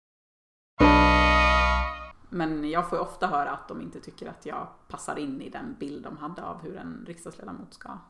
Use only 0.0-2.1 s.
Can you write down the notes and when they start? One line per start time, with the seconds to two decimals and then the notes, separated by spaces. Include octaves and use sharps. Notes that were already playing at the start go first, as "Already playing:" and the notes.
0.80 B1 D4 B4 D#5 F5 A5 B5 C#6